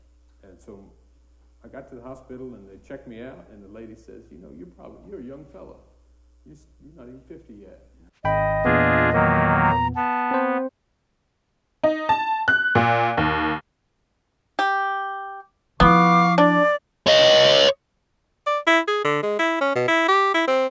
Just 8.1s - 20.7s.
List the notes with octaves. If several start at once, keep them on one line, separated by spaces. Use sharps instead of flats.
G#1 D#5 G5 B5
E2 A#2 B3 D4 F4 G#4
D#3 F#3 A#3
A#5
B3 A5
C4 C5
D#4
A5
F#6
A#2
D#2
G4
F3 B3 E4 F5 C#6 D6
D4 D5
C#5 D#5
D5
E4
G#4
D3
G#3
E4
C#4
B2
E4
G4
E4
C4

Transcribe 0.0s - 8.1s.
and so I got to the hospital, and they checked me out, and the lady says, "You know, you're probably you're a young fellow. You're, you're not even 50 yet.